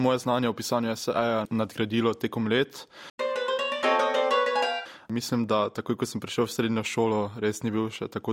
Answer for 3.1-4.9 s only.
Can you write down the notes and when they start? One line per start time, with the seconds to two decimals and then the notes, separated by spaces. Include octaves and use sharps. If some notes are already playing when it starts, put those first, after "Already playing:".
3.19 C5 D5
3.36 B4
3.48 C5
3.59 C#5
3.72 D5
3.83 C4 F4 A4 C#5 D#5
3.99 C#5 D#5
4.14 C5 D5
4.31 B4 C#5
4.46 B4 C#5
4.56 G#5
4.62 F5 G5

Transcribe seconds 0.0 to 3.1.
moje znanje o pisanju eseja nadgradilo tekom let.